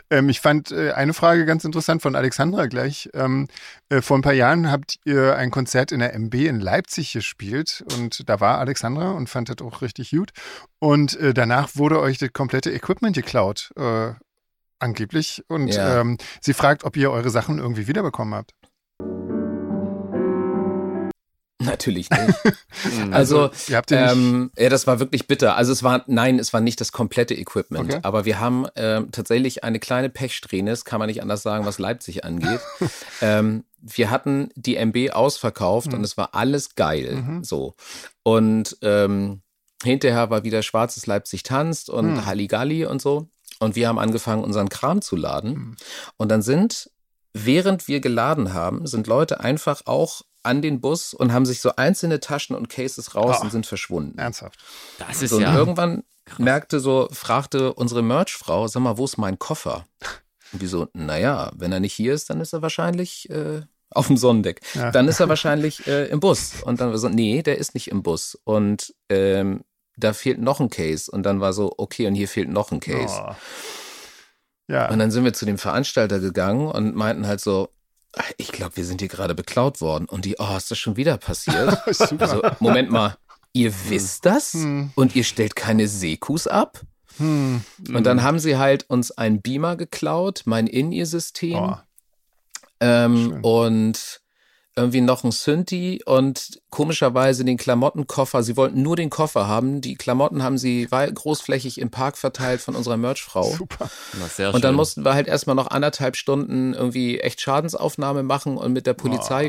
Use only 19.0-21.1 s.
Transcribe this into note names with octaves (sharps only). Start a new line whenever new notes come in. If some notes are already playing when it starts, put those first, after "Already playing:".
Already playing: F#2 F#3 A3 D4
F#3 A3 D4
G2
F#3 C4 E4
G2
E4